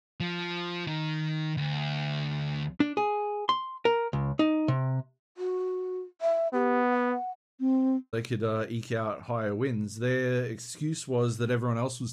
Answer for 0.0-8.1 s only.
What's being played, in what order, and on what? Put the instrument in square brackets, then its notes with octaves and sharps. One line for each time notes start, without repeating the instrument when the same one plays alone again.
[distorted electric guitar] F3
D#3
D2
[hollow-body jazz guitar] D4
G#4
C6
A#4
C#2
D#4
C3
[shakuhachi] F#4
E5
[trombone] B3 [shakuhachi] G4
[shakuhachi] F#5
[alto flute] C4